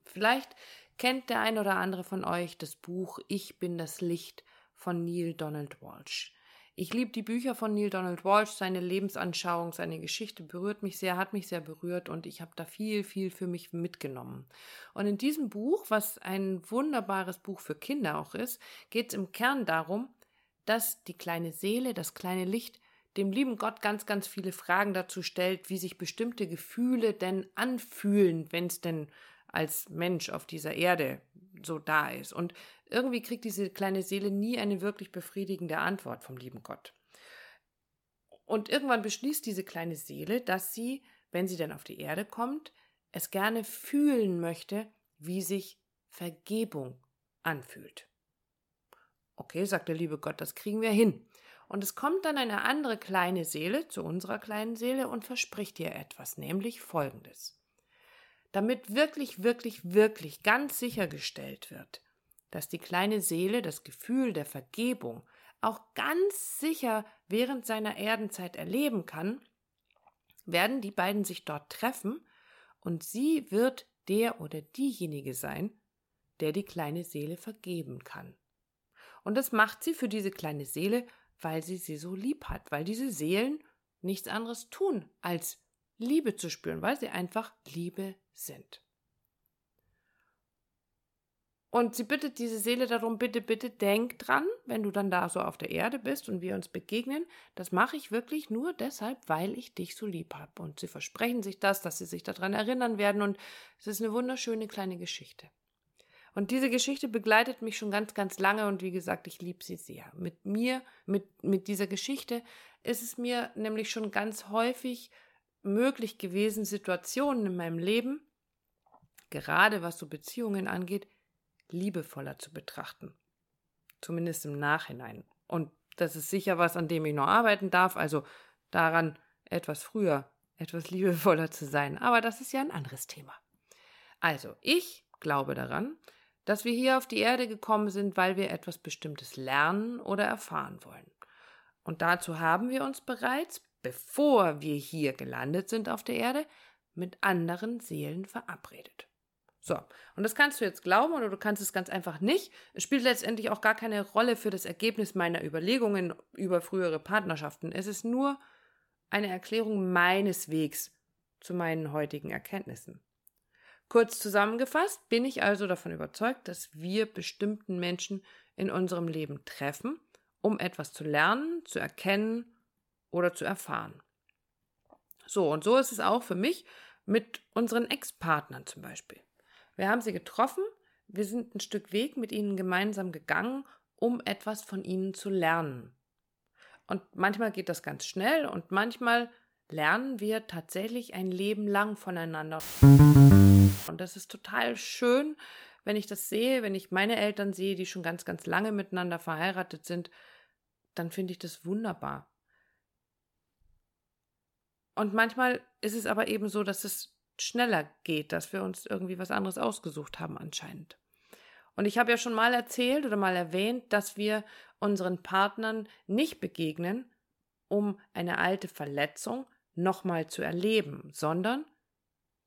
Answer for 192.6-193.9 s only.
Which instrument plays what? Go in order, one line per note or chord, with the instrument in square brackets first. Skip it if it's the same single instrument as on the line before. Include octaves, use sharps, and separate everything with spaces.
[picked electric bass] C#3
D3
C#3
G2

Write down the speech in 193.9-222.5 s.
Und das ist total schön, wenn ich das sehe, wenn ich meine Eltern sehe, die schon ganz, ganz lange miteinander verheiratet sind, dann finde ich das wunderbar. Und manchmal ist es aber eben so, dass es schneller geht, dass wir uns irgendwie was anderes ausgesucht haben anscheinend. Und ich habe ja schon mal erzählt oder mal erwähnt, dass wir unseren Partnern nicht begegnen, um eine alte Verletzung nochmal zu erleben, sondern